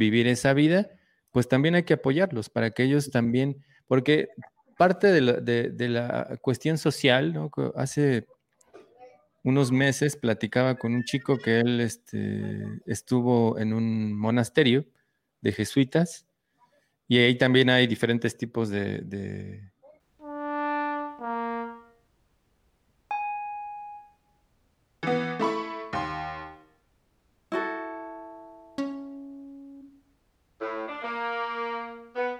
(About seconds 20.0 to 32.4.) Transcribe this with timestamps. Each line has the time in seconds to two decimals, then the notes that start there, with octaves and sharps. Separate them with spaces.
20.22 D4
21.20 A#3
23.11 G#5
25.03 E3 B3
25.39 A3 E4 B5 C#6
25.93 D#2 C6
27.52 E4 F#4 A4
28.78 C#4
30.60 A2
30.87 D4
31.02 A#3
32.15 B3